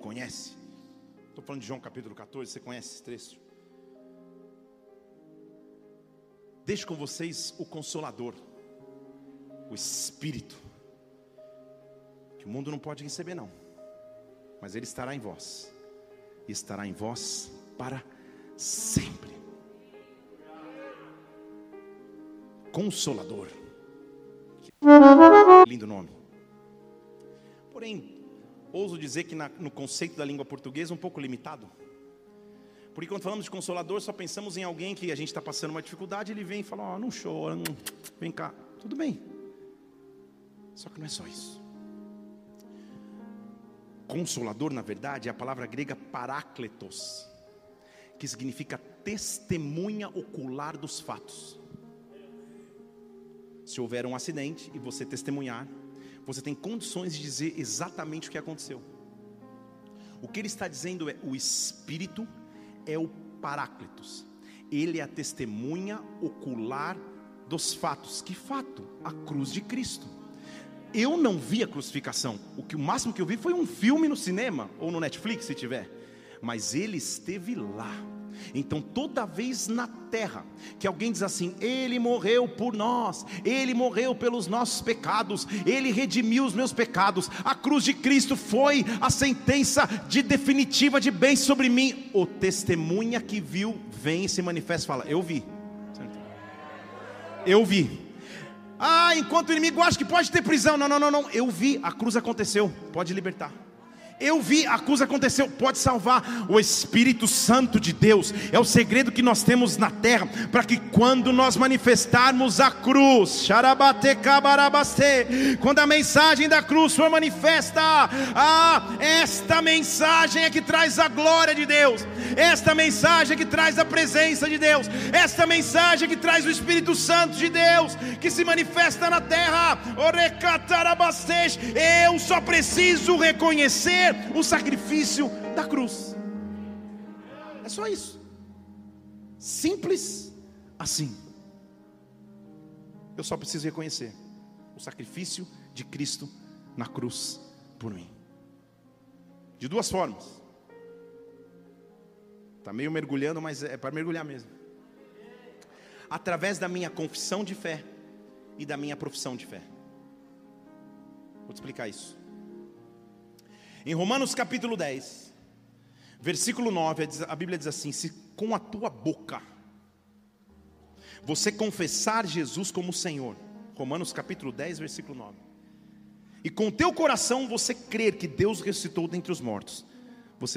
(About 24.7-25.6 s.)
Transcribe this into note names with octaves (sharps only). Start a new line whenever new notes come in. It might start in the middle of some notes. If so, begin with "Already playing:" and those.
D4
C#4
E4
G#4
F#4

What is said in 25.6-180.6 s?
lindo nome. Porém, ouso dizer que na, no conceito da língua portuguesa um pouco limitado. Porque quando falamos de consolador, só pensamos em alguém que a gente está passando uma dificuldade, ele vem e fala: oh, não chora, não... vem cá, tudo bem. Só que não é só isso. Consolador, na verdade, é a palavra grega parácletos, que significa testemunha ocular dos fatos. Se houver um acidente e você testemunhar, você tem condições de dizer exatamente o que aconteceu. O que ele está dizendo é: o Espírito é o Paráclitos. Ele é a testemunha ocular dos fatos. Que fato? A cruz de Cristo. Eu não vi a crucificação. O que o máximo que eu vi foi um filme no cinema ou no Netflix, se tiver. Mas ele esteve lá. Então, toda vez na terra que alguém diz assim: Ele morreu por nós, Ele morreu pelos nossos pecados, Ele redimiu os meus pecados, a cruz de Cristo foi a sentença de definitiva de bem sobre mim. O testemunha que viu vem e se manifesta e fala: Eu vi, eu vi. Ah, enquanto o inimigo acha que pode ter prisão. Não, não, não, não. Eu vi, a cruz aconteceu. Pode libertar. Eu vi, a cruz aconteceu, pode salvar. O Espírito Santo de Deus é o segredo que nós temos na terra, para que quando nós manifestarmos a cruz, quando a mensagem da cruz for manifesta, ah, esta mensagem é que traz a glória de Deus, esta mensagem é que traz a presença de Deus, esta mensagem é que traz o Espírito Santo de Deus, que se manifesta na terra. Eu só preciso reconhecer o sacrifício da cruz. É só isso. Simples assim. Eu só preciso reconhecer o sacrifício de Cristo na cruz por mim. De duas formas. Está meio mergulhando, mas é para mergulhar mesmo. Através da minha confissão de fé e da minha profissão de fé. Vou te explicar isso. Em Romanos capítulo 10, versículo 9, a Bíblia diz assim: Se com a tua boca você confessar Jesus como Senhor, Romanos capítulo 10, versículo 9, e com o teu coração você crer que Deus ressuscitou dentre os mortos, você